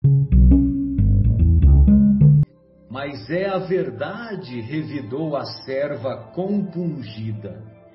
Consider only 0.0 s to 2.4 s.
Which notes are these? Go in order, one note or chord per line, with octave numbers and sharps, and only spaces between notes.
C#3
B1
C#4
G1
A1
E2
C#2
G#3
D3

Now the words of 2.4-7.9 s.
Mas é a verdade, revidou a serva compungida.